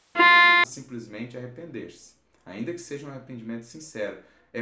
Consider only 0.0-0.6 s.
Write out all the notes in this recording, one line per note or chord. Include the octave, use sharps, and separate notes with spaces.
F4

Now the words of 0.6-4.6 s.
simplesmente arrepender-se, ainda que seja um arrependimento sincero. É